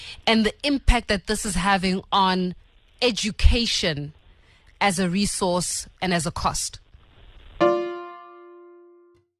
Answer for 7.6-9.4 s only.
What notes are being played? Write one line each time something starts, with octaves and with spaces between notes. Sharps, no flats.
F4 D5